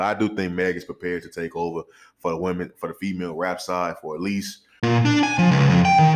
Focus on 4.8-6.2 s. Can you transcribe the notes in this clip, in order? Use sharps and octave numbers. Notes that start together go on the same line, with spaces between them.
A#2
D4
G#5
F3
C#2
F2
G5
D#3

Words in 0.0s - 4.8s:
But I do think Meg is prepared to take over for the women, for the female rap side, for at least